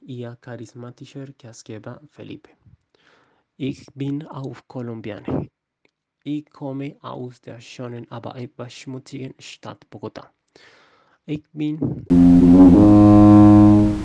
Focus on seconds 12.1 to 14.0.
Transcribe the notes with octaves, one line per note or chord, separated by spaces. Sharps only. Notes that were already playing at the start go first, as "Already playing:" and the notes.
Already playing: F2
F2
F#2
F2
G#2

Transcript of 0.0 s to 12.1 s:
Ihr charismatischer Gastgeber Felipe. Ich bin auch Kolumbianer. Ich komme aus der schönen, aber etwas schmutzigen Stadt Bogotá. Ich bin